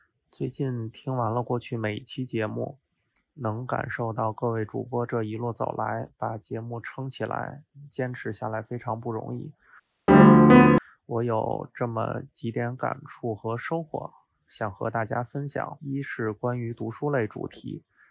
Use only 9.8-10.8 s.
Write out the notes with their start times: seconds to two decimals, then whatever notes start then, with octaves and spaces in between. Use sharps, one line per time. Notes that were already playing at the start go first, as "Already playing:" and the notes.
10.08 D2 D3 F3 G3
10.50 B3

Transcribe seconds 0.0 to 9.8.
最近听完了过去每一期节目，能感受到各位主播这一路走来，把节目撑起来、坚持下来非常不容易。